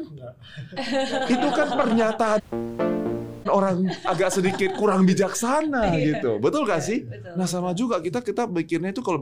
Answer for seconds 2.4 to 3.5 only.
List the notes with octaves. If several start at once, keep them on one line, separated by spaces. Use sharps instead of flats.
A#2
F3 A3 D4
A#2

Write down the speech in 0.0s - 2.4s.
Enggak. itu kan pernyataan